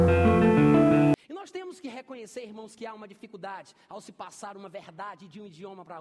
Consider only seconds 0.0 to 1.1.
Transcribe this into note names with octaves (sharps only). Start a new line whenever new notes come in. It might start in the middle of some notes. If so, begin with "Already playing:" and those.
Already playing: F2 B4
F3
A3
A3
D3
E4
D3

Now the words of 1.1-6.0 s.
E nós temos que reconhecer, irmãos, que há uma dificuldade ao se passar uma verdade de um idioma para